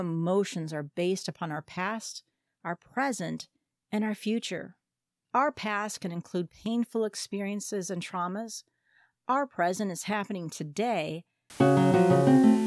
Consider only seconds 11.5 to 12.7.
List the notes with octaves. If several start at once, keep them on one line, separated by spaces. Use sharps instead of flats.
C#3 F#4
F#3
F3 F#4
C#3
C4
A3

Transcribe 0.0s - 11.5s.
emotions are based upon our past, our present, and our future. Our past can include painful experiences and traumas. Our present is happening today,